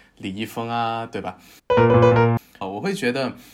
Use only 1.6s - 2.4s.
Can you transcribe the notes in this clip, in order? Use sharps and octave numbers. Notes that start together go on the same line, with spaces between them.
B4
A#2 A#4
B4
A#2
B4
A#2 A#4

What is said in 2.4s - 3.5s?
哦，我会觉得